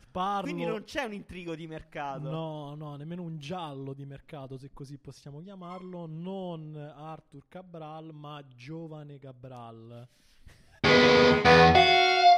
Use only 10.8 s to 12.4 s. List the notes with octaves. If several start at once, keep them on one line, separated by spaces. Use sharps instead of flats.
D#2 G#3 B3
E2 B3
F#4 F5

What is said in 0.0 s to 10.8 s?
Parlo... Quindi non c'è un intrigo di mercato. No, no, nemmeno un giallo di mercato, se così possiamo chiamarlo. Non Arthur Cabral, ma giovane Cabral.